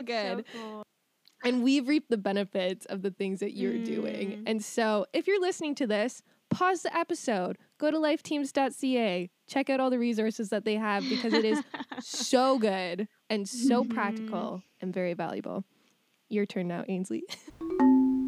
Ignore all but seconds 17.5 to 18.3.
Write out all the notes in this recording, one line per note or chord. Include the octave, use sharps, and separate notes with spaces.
E4
F#4
C4